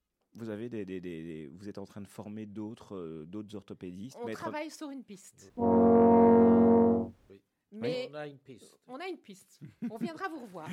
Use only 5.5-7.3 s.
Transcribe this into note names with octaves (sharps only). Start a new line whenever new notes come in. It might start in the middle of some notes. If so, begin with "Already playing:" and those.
F#2 A2 A#3